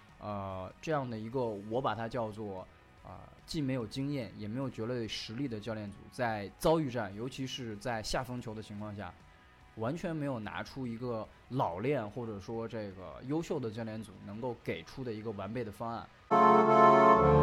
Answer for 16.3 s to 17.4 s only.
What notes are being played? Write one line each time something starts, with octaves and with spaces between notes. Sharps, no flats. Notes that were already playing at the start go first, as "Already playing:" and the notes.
Already playing: C#3 F#3 A3 F4 A4
C#3 F#3 A3 F4 A4
D2 D3 F3